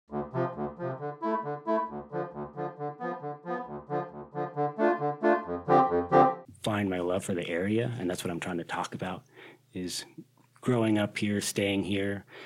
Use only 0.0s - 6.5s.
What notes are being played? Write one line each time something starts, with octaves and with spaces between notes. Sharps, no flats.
D2
C3 F3
D2
C3 F3
D3
A3 E4
D3
A3 E4
D2
D3 F3
D2
D3 F3
D3
F3 B3
D3
F3 B3
D2
D3 F3
D2
D3 F3
D3
A3 D4 F4
D3
A3 D4 F4
F2
D3 F3 C4 G4
F2
D3 F3 C4 G4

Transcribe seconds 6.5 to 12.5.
find my love for the area and that's what I'm trying to talk about is growing up here, staying here